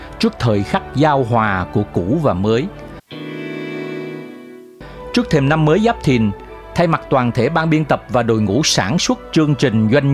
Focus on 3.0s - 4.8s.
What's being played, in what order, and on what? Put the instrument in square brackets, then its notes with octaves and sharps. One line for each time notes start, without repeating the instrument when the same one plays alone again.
[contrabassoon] B2 [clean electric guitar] D#3 [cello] A3 D4 [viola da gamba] E4 F#4